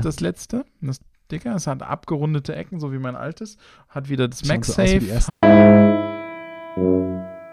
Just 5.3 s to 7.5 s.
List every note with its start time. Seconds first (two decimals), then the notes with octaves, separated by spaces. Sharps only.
5.43 G#2 E4
6.76 F#2